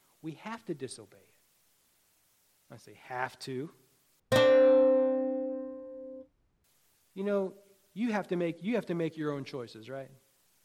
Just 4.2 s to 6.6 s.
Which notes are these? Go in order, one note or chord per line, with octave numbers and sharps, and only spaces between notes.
C4 D4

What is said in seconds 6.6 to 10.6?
You know, you have to make you have to make your own choices, right?